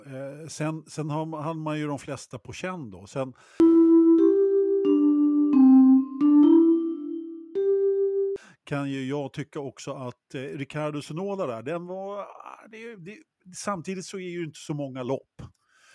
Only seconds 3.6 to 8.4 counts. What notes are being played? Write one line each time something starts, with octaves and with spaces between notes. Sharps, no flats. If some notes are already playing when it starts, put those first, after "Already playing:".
Already playing: E4
G4
D4
C4
D4
E4
G4